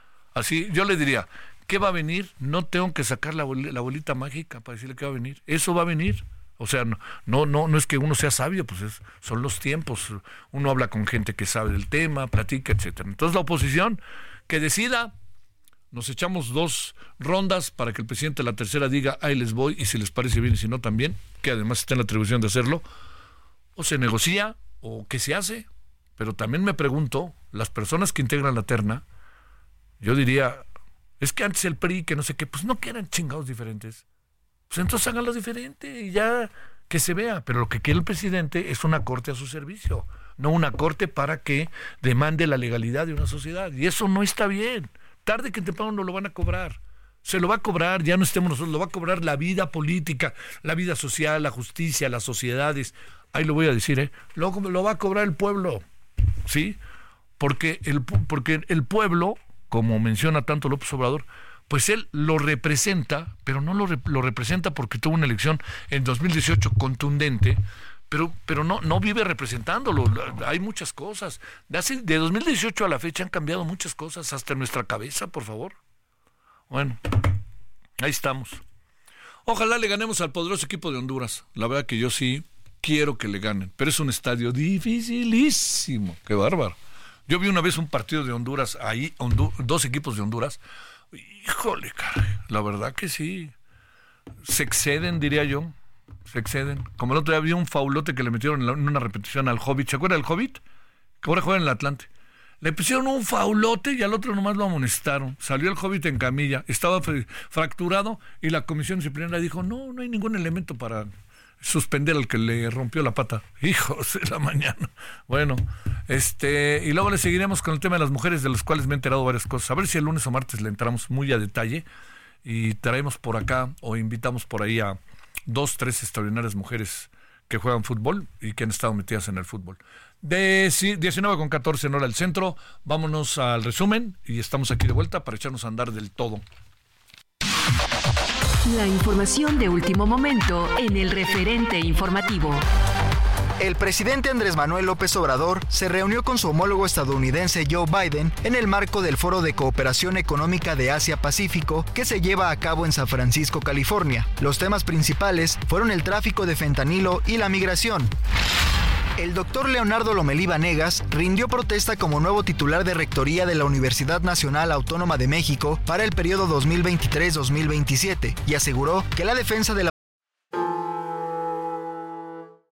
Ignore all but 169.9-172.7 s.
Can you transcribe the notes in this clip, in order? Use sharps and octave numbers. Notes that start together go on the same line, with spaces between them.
E3 F3 A4 G#5